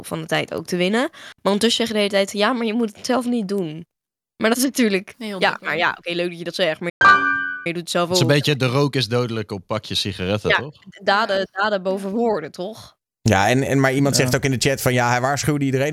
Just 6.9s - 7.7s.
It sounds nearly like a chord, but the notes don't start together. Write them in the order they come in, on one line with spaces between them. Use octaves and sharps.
G6 D6 F#6